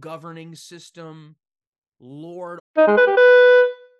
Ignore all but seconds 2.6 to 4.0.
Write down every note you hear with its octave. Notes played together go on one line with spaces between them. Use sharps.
D#4
G#3
B4
G4
B4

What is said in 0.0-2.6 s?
governing system lord